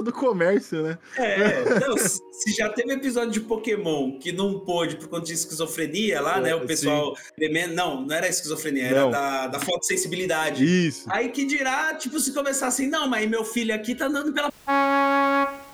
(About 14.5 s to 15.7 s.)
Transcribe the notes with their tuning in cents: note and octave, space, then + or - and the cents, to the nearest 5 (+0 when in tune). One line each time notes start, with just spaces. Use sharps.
C#4 +0